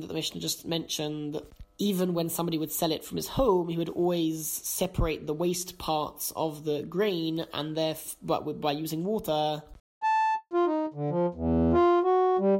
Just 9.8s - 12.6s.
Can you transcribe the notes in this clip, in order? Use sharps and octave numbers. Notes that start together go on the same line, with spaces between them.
A5
F4
D#4
D3
F3
E2
F4
F#4
G3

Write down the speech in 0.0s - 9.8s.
that the Mishnah just mentioned, even when somebody would sell it from his home, he would always separate the waste parts of the grain and therefore, but by using water,